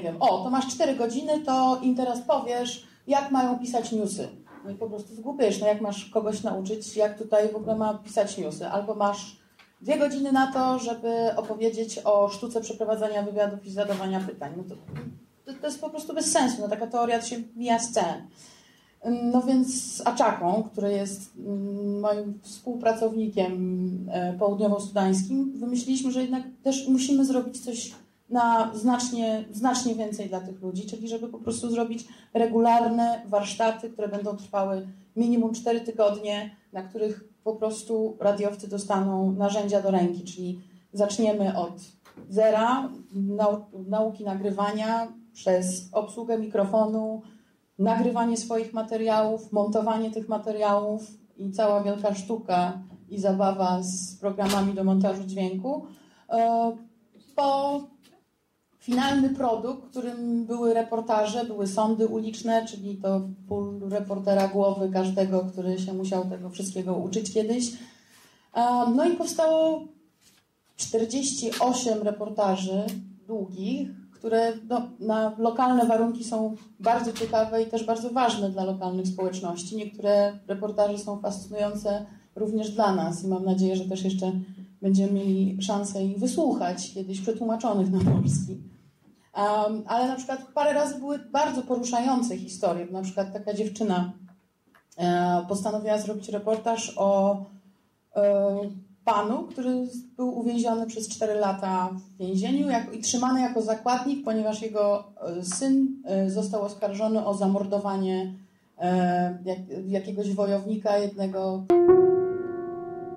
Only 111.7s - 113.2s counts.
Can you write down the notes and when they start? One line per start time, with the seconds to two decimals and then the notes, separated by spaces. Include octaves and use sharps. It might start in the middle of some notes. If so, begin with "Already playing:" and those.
Already playing: F4
111.88 F#4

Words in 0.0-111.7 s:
wiem, o, to masz cztery godziny, to im teraz powiesz, jak mają pisać newsy. No i po prostu zgubisz, no jak masz kogoś nauczyć, jak tutaj w ogóle ma pisać newsy, albo masz dwie godziny na to, żeby opowiedzieć o sztuce przeprowadzania wywiadów i zadawania pytań. No to, to, to jest po prostu bez sensu, no taka teoria się mija z cen. No więc z Aczaką, który jest mm, moim współpracownikiem e, południowo-sudańskim, wymyśliliśmy, że jednak też musimy zrobić coś na znacznie, znacznie więcej dla tych ludzi, czyli żeby po prostu zrobić regularne warsztaty, które będą trwały minimum 4 tygodnie, na których po prostu radiowcy dostaną narzędzia do ręki, czyli zaczniemy od zera, nau nauki nagrywania przez obsługę mikrofonu, nagrywanie swoich materiałów, montowanie tych materiałów i cała wielka sztuka i zabawa z programami do montażu dźwięku, e, po finalny produkt, którym były reportaże, były sądy uliczne, czyli to pół reportera głowy każdego, który się musiał tego wszystkiego uczyć kiedyś. No i powstało 48 reportaży długich, które no, na lokalne warunki są bardzo ciekawe i też bardzo ważne dla lokalnych społeczności. Niektóre reportaże są fascynujące również dla nas i mam nadzieję, że też jeszcze będziemy mieli szansę ich wysłuchać, kiedyś przetłumaczonych na polski. Um, ale na przykład parę razy były bardzo poruszające historie. Na przykład taka dziewczyna e, postanowiła zrobić reportaż o e, panu, który był uwięziony przez 4 lata w więzieniu jako, i trzymany jako zakładnik, ponieważ jego e, syn e, został oskarżony o zamordowanie e, jak, jakiegoś wojownika, jednego,